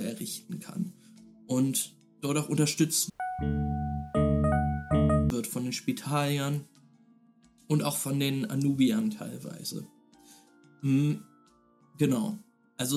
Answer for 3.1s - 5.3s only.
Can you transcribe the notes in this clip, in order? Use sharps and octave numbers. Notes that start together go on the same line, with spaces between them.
F#5
D#2 D3 A3
D#2 D3 A3 D#5
D#5
F#5
D#2 D3 A3 D#5
D#5